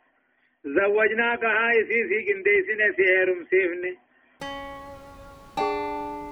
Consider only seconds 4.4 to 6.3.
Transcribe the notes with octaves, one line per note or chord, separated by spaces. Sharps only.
C#4
D4 G#4 F#5 G5